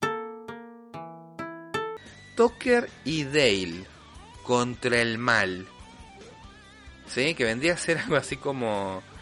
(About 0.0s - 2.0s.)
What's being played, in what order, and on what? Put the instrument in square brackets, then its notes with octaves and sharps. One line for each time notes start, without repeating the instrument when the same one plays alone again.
[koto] A#3 A4
A#3
E3
E4
A4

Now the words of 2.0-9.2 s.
Tucker y Dale contra el mal. ¿Sí? Que vendría a ser algo así como